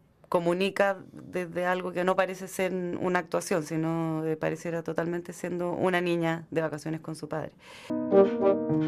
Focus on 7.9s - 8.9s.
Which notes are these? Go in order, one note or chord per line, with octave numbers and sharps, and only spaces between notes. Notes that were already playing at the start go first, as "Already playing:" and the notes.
Already playing: B3 D#4
G3 A#3
G3 D#4
D#3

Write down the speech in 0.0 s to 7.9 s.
comunica desde algo que no parece ser una actuación, sino pareciera totalmente siendo una niña de vacaciones con su padre.